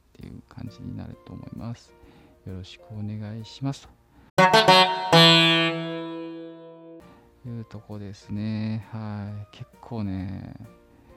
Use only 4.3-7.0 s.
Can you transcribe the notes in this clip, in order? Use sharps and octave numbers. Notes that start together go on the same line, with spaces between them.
F#3
A3
F#3
E3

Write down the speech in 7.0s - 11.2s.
というとこですね。はい。結構ね、